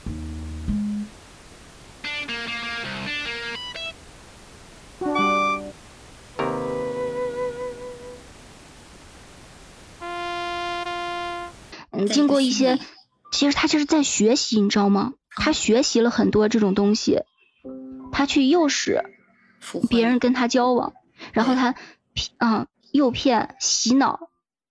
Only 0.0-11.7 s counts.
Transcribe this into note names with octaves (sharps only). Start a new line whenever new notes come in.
D#2
G#3
D4
A#3
A#3
A#3
C2
D4
A#3
B5
E5
D4 F#4
G3 F#5 D6
D#2 C3 A#4 B4
F4
F4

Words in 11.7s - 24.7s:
嗯，经过一些，其实他就是在学习，你知道吗？他学习了很多这种东西，他去诱使别人跟他交往，然后他骗，嗯，诱骗、洗脑，